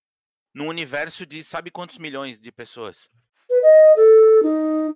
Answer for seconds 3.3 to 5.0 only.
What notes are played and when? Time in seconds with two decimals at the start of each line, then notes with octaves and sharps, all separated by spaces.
3.50 B4
3.63 D#5
3.96 A4
4.43 D#4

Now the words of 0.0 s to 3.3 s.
Num universo de sabe quantos milhões de pessoas.